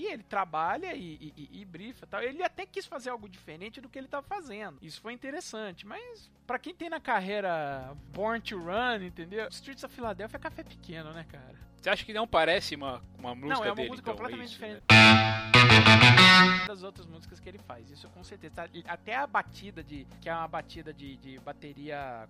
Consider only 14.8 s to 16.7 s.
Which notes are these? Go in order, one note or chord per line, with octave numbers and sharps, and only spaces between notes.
A2
B2
A2
A2
B2
F#3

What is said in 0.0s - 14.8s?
Ele trabalha e, e, e, briefa e tal. Ele até quis fazer algo diferente do que ele tava fazendo. Isso foi interessante. Mas, pra quem tem na carreira Born to Run, entendeu? Streets of Philadelphia é café pequeno, né, cara? Você acha que não parece uma, uma música não, é uma dele, música então, completamente isso, diferente né?